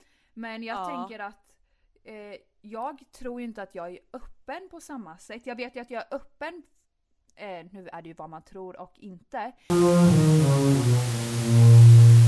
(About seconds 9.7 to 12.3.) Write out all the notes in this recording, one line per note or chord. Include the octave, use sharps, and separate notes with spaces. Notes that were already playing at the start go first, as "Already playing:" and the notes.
Already playing: F3
D#3
C#3
B2
A#2
A#2